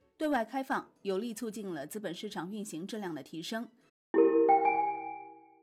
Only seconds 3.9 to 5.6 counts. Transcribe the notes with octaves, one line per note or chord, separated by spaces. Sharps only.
E4 G4 A#4
G5
G#5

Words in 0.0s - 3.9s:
对外开放有力促进了资本市场运行质量的提升，